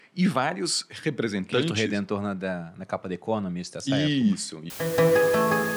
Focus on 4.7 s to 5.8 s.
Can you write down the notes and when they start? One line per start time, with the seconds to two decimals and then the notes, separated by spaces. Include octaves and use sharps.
4.80 E3
4.98 E3
5.15 G#4
5.34 A3
5.51 G#4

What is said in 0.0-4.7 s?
E vários representantes. Cristo Redentor na, da, na capa da Economist, essa isso, época.